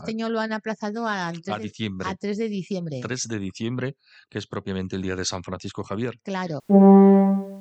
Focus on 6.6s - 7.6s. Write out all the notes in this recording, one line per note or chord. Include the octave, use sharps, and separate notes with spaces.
G3